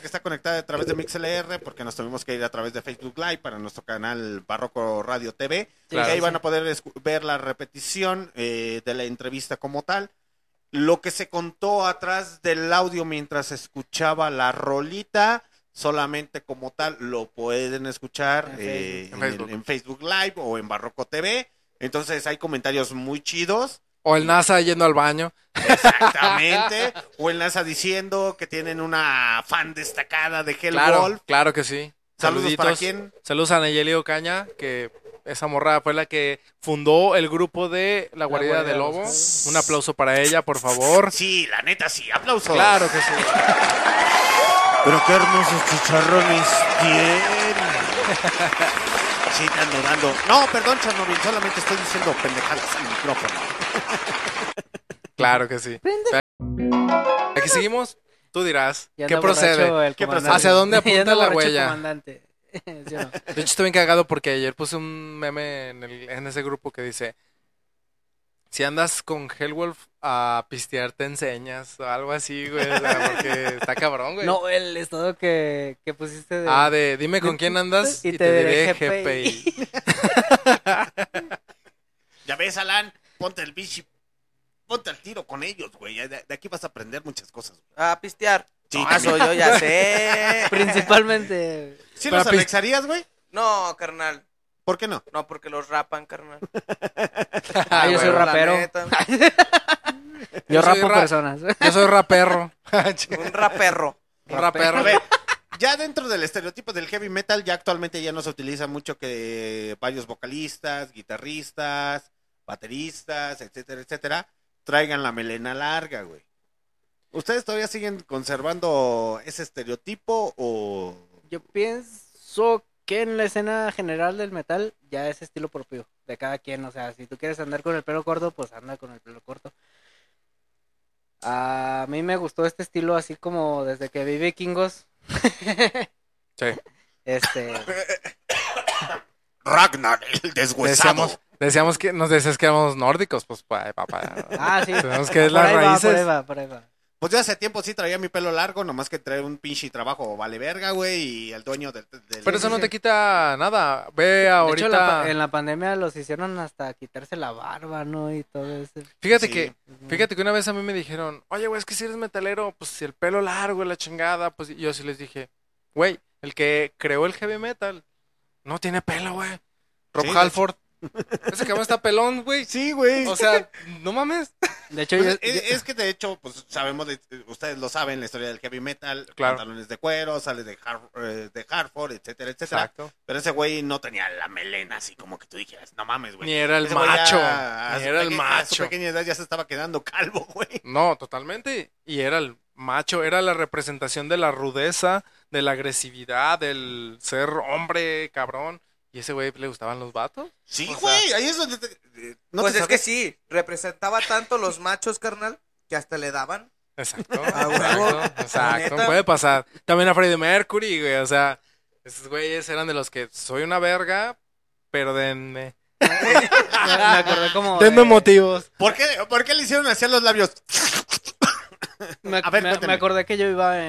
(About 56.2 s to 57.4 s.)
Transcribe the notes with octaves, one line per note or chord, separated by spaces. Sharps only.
C2 B2
F#3 B3 D#4
D3 A#5 C#6
C#4 E4 D5
C5 E5 G#5
G#3 F#4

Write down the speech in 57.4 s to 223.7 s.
aquí seguimos. Tú dirás, ya ¿qué procede? ¿Qué procede? ¿Hacia dónde apunta la huella? De hecho, estoy bien cagado porque ayer puse un meme en, el- en ese grupo que dice: Si andas con Hellwolf a pistear, te enseñas o algo así, güey. o sea, porque está cabrón, güey. No, el estado que, que pusiste de... Ah, de dime con quién andas y, Y te, te diré diré GPI. Ya ves, Alan, ponte el bichi. Ponte al tiro con ellos, güey. De, de aquí vas a aprender muchas cosas. güey. A pistear. Sí, no, eso yo ya sé. Principalmente... ¿Sí los anexarías, güey? No, carnal. ¿Por qué no? No, porque los rapan, carnal. Ah, yo soy rapero. Yo rapo ra- personas. Yo soy raperro. Un raperro. Un raperro. A ver, ya dentro del estereotipo del heavy metal, ya actualmente ya no se utiliza mucho que varios vocalistas, guitarristas, bateristas, etcétera, etcétera, traigan la melena larga, güey. ¿Ustedes todavía siguen conservando ese estereotipo o...? Yo pienso que en la escena general del metal ya es estilo propio de cada quien. O sea, si tú quieres andar con el pelo corto, pues anda con el pelo corto. A mí me gustó este estilo así como desde que vi vikingos. Sí. Este, Ragnar, el deshuesado. Decíamos, decíamos que nos decías que éramos nórdicos, pues pa, pa, pa. ah, sí. Tenemos que Por las va, raíces. por ahí va, por ahí va. Pues yo hace tiempo sí traía mi pelo largo, nomás que traía un pinche trabajo vale verga, güey, y el dueño del... del- Pero eso no te quita nada. Ve De ahorita. hecho, en la, pa- en la pandemia los hicieron hasta quitarse la barba, ¿no? Y todo eso. Fíjate Sí. que, fíjate que una vez a mí me dijeron, oye, güey, es que si eres metalero, pues si el pelo largo y la chingada, pues y yo sí les dije, güey, el que creó el heavy metal no tiene pelo, güey. Rob Sí, de Halford. Ese cabrón está pelón, güey. Sí, güey. O sea, no mames. De hecho, Pues yo- es, yo- es que de hecho, pues sabemos, de- ustedes lo saben, la historia del heavy metal, Claro. pantalones de cuero, sale de, Har- eh, de Hartford, etcétera, etcétera. Exacto. Pero ese güey no tenía la melena así como que tú dijeras, no mames, güey. Ni era el Ese macho, ya ni era el peque- A su macho. pequeña edad ya se estaba quedando calvo, güey. No, totalmente. Y era el macho, era la representación de la rudeza, de la agresividad, del ser hombre, cabrón. ¿Y ese güey le gustaban los vatos? Sí, O güey, ahí es donde te- eh, no pues te es que sabes- sí, representaba tanto los machos, carnal, que hasta le daban. Exacto, A huevo. exacto, exacto. Neta. Puede pasar. También a Freddie Mercury, güey. O sea, esos güeyes eran de los que soy una verga, pero denme. me, me acordé como. Denme de- motivos. ¿Por qué, ¿Por qué le hicieron así a los labios? Me, A ver, me- cuéntame. me acordé que yo iba